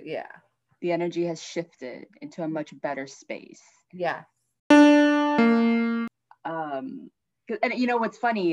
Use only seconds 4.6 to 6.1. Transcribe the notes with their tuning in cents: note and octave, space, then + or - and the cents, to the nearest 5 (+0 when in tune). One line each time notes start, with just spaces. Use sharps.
D4 +0
A#3 -15